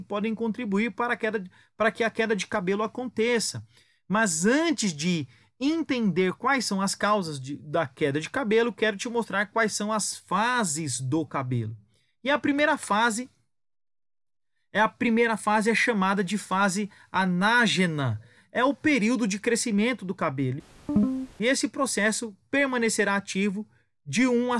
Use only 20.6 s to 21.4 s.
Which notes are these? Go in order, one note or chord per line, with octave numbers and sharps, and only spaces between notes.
D4
G#3
C4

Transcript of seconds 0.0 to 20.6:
podem contribuir para, queda, para que a queda de cabelo aconteça. Mas antes de entender quais são as causas de, da queda de cabelo, quero te mostrar quais são as fases do cabelo. E a primeira fase é a primeira fase é chamada de fase anágena. É o período de crescimento do cabelo.